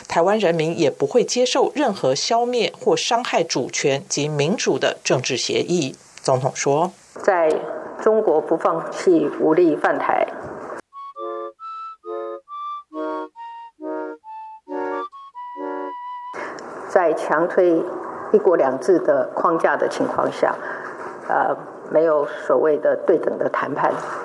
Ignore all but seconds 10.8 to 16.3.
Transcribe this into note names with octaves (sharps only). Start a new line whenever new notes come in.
C#6
F4 A4 C#5 D6
E6
F4 A4 C#5 D#6
D6
D#4 F#4 A#4 C#5 C#6
A#5
D#4 F#4 A#4 C#5
A5
D4 F#4 A#4 C#5 A#5
D6
C#6
B5
D4 F#4 A#4 C#5